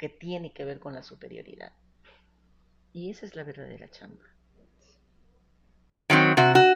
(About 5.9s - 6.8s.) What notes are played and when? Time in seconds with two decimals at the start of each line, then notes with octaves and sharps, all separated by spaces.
6.10 D#3 F#3 C4
6.37 C3 F#4
6.55 F#4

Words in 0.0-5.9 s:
que tiene que ver con la superioridad. Y esa es la verdadera chamba.